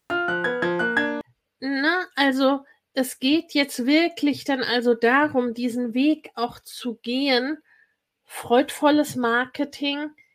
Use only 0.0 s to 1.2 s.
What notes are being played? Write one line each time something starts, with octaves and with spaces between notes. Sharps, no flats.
F4 F6
F3 F#6
B3 G#6
F3 G#6
A#3 F#6
D4 G#6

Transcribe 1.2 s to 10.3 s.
ne, also es geht jetzt wirklich dann also darum, diesen Weg auch zu gehen, freudvolles Marketing,